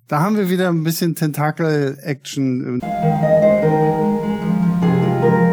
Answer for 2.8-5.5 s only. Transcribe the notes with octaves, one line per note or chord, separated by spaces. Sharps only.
G#3 F5
D#3
F5
G#3 D#5
G#3 C5
D#3 A#4
G#3
G#3
G#3
F3
F3
C3 G#4
G#3 F4
F3 A#4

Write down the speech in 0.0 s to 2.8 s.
Da haben wir wieder ein bisschen Tentakel-Action